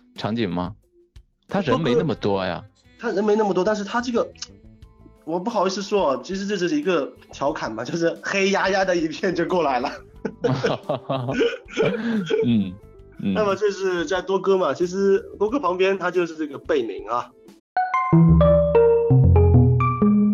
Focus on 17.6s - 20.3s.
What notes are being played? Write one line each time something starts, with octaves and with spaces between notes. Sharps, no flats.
F#5
C6
E3
D2
D5
A#4
C3
F2
G#4
B2
D6
G#3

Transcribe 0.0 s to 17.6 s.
场景吗？他人没那么多呀。他人没那么多，但是他这个，我不好意思说，其实这是一个调侃嘛，就是黑压压的一片就过来了。嗯。那么这是在多哥嘛？其实多哥旁边它就是这个贝宁啊。